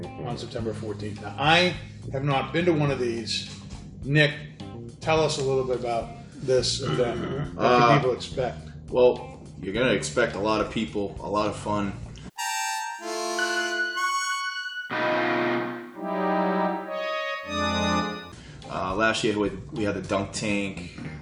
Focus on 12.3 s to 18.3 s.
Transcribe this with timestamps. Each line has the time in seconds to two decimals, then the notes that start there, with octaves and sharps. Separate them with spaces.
12.39 G5 A5 A#5
13.01 A3 E4 F4
13.39 F#6
13.97 C#6
14.91 B2 B3 D#4 F4
15.96 F#3 G3 D#4 E4 G4
16.86 C#5 D#5
17.45 F2 G#3 D4 D5 D#6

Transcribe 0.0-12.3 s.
on September 14th. Now, I have not been to one of these. Nick, tell us a little bit about this event. What Uh, can people expect? Well, you're gonna expect a lot of people, a lot of fun.